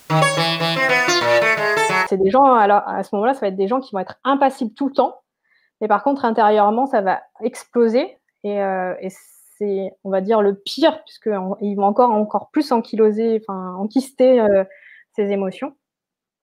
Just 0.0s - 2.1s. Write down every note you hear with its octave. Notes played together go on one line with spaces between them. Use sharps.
D#3
C#5
E3
E3
C4
B3
F4
A#2
A3
G#3
A4
F#3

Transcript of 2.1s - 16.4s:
c'est des gens, alors à ce moment-là, ça va être des gens qui vont être impassibles tout le temps, mais par contre, intérieurement, ça va exploser et, euh, c'est, on va dire, le pire, puisqu'ils vont encore, encore plus enfin, enquister euh, émotions.